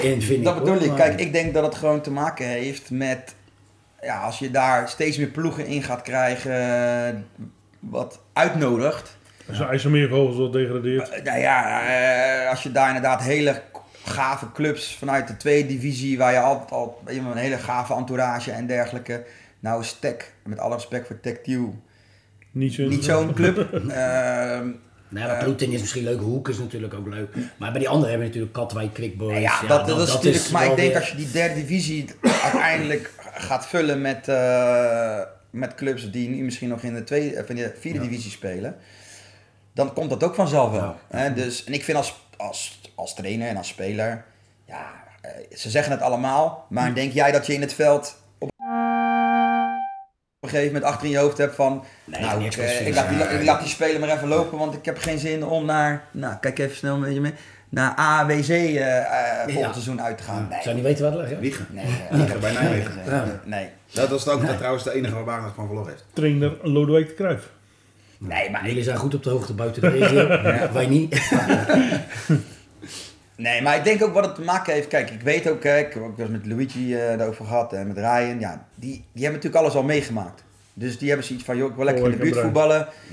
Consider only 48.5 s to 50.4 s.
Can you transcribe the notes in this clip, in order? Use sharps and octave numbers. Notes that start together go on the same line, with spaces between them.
A#3 G5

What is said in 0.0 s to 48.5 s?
in, vind dat ik. bedoel hoor. ik. Kijk, ik denk dat het gewoon te maken heeft met... Ja, als je daar steeds meer ploegen in gaat krijgen wat uitnodigt. Als de IJsselmeervogels wel degradeert. Eh, Nou ja, eh, als je daar inderdaad hele gave clubs vanuit de tweede divisie... waar je altijd al weet je, een hele gave entourage en dergelijke... Nou is Tech, met alle respect voor Tech Tiel, Niet zo. niet zo'n club. Ehm, Nee, maar Kloeting is misschien leuk, Hoek is natuurlijk ook leuk. Maar bij die anderen hebben we natuurlijk Katwijk, Quick Boys. Nou ja, dat, dat, is natuurlijk. maar ik denk weer- als je die derde divisie uiteindelijk gaat vullen met, eh, met clubs die nu misschien nog in de, tweede, of in de vierde divisie spelen, dan komt dat ook vanzelf wel. Hè? Dus, en ik vind als, als, als trainer en als speler, ja, eh, ze zeggen het allemaal, maar denk jij dat je in het veld op